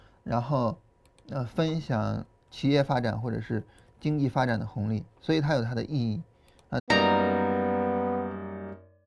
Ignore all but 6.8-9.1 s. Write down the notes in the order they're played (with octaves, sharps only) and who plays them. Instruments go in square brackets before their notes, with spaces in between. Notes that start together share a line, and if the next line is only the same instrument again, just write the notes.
[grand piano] F#2 A#3 D#4 [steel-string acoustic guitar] G3 [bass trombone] B3 [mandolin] A#5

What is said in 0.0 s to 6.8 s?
然后呃分享企业发展或者是经济发展的红利，所以它有它的意义啊。